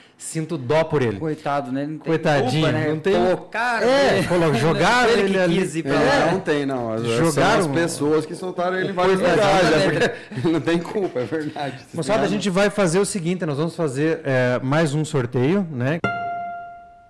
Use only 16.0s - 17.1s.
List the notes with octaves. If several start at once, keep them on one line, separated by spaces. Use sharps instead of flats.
F5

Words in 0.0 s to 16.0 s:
sinto dó por ele. Coitado, né? Não tem Coitadinho, culpa, né? não tem. Colocar, é, né? jogaram ele, ele ali. Quis é, não tem, não. Jogaram as pessoas que soltaram ele em vários lugares. Né? não tem culpa, é verdade. Moçada, a gente vai fazer o seguinte: nós vamos fazer é, mais um sorteio, né?